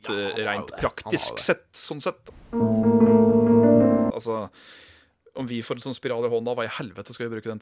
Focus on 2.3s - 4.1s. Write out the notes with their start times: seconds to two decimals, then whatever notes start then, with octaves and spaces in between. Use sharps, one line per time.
2.53 A#3
2.60 A2 A3
2.83 A2 A#3
3.00 A3
3.06 A2 A#3
3.29 A2 A#3
3.46 A#3
3.52 A2
3.63 D4
3.75 A2
3.80 C4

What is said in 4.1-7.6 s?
Altså om vi får en sånn spiral i hånda, hva i helvete skal vi bruke den